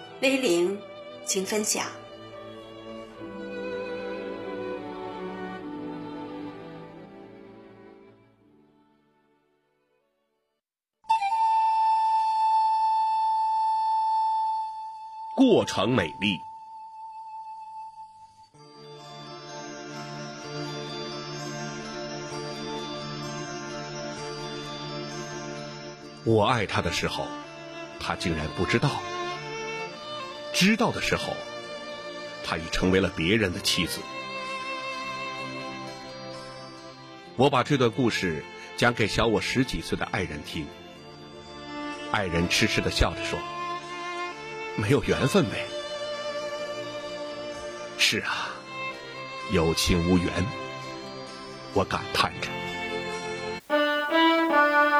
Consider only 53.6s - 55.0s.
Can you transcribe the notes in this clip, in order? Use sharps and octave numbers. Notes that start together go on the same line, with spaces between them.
D4
E4
D4